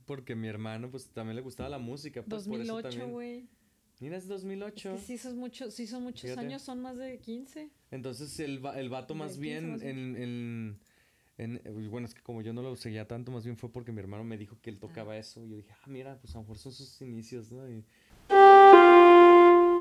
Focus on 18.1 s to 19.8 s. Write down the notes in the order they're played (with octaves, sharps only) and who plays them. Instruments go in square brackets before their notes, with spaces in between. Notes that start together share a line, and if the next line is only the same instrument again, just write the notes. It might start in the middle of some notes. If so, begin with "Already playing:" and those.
[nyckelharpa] G4
F4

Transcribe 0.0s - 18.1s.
porque mi hermano pues también le gustaba la música. Pues, por eso 2008, también- güey. Mira, es Es 2008. que sí son muchos, sí son muchos Fíjate. años, son más de 15. Entonces el, el vato más 15 bien más en, en, en- Bueno, es que como yo no lo seguía tanto, más bien fue porque mi hermano me dijo que él tocaba eso. Y yo dije, ah, mira, pues a lo mejor son sus inicios, ¿no? Y,